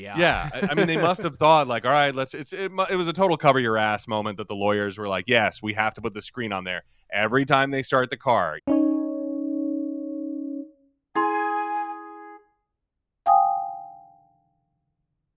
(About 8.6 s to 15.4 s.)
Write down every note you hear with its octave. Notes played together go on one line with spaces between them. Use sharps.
C#4 D#4 C#5
E4 G#4 G#5 C6
F5 G5 G#5 D#6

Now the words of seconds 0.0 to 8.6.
Yeah. Yeah, I, I mean, they must have thought like, all right, let's. It's it, it was a total cover your ass moment that the lawyers were like, yes, we have to put the screen on there every time they start the car.